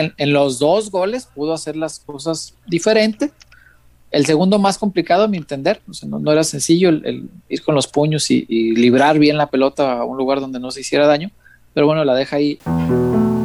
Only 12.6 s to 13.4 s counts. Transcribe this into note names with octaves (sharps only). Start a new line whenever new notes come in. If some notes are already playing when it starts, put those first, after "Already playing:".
E2
B2
A3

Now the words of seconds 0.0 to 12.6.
en, en los dos goles pudo hacer las cosas diferente. El segundo más complicado, a mi entender, o sea, no, no era sencillo el, el ir con los puños y, y librar bien la pelota a un lugar donde no se hiciera daño, pero bueno, la deja ahí,